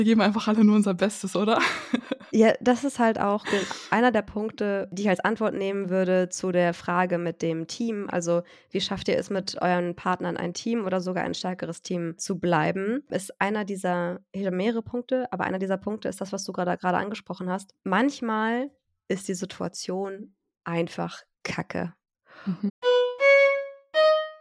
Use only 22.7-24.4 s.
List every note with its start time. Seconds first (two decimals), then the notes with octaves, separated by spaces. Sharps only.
22.83 B4
23.20 C#5
23.95 D#5